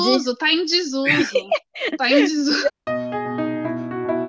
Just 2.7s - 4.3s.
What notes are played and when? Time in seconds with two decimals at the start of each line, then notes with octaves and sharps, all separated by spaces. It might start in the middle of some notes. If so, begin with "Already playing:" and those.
2.87 B2 D#5
3.12 G#4
3.25 B2
3.38 D#4
3.64 B2 E4
3.91 F#4
4.05 B2 E4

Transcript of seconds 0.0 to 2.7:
Em desuso, tá em desuso, tá em desuso.